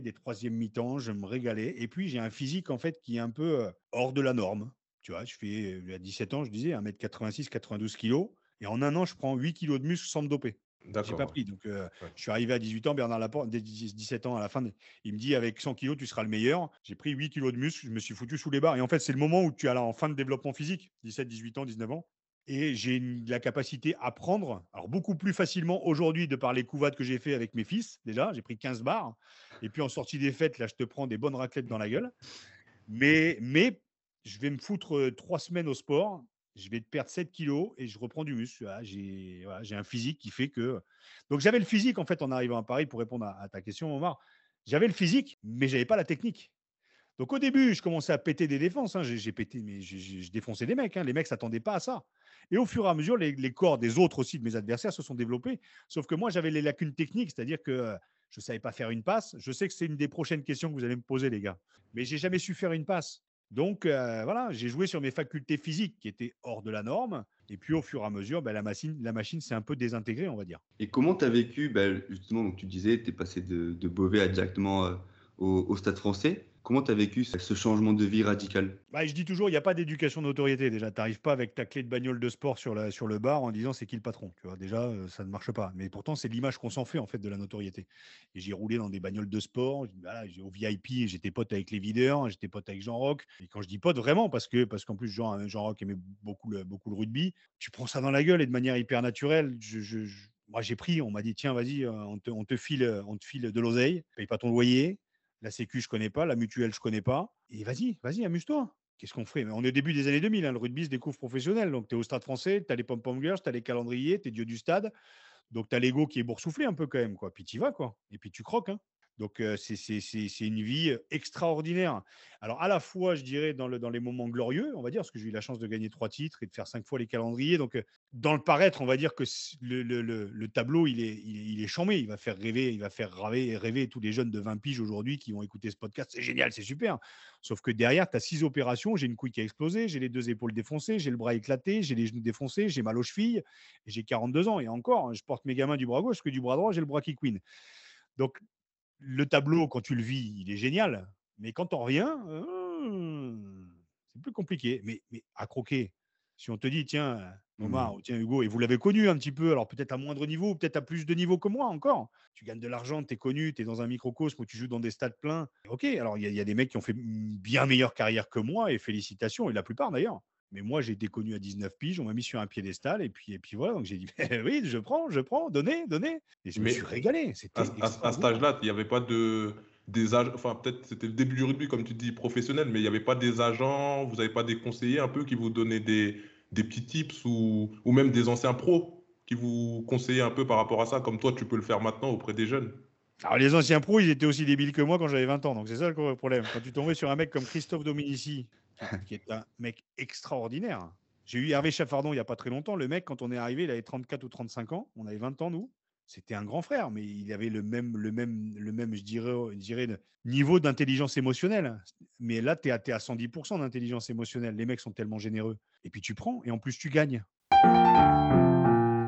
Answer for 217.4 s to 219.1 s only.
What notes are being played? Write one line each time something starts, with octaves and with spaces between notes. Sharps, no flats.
G5
F3 A#3
G5
A5
D2 G5
C3 F3
A#2